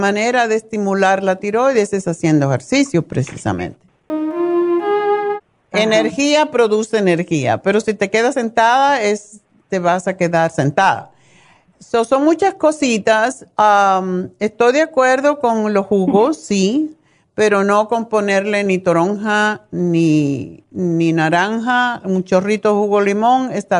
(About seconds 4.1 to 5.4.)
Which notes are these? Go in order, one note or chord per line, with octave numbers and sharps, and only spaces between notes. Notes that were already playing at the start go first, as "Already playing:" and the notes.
Already playing: D#4
F4
G#4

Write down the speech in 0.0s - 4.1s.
manera de estimular la tiroides es haciendo ejercicio precisamente.